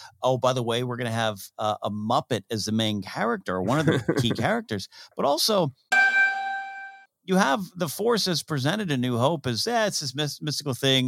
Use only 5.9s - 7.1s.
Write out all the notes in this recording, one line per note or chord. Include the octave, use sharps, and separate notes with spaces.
G5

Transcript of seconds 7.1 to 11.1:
you have the force as presented in New Hope as yeah, it's this mystical thing.